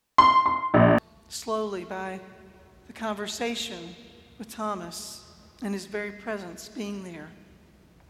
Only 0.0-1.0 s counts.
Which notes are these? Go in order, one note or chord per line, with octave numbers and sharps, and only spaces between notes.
C6
C6
A#1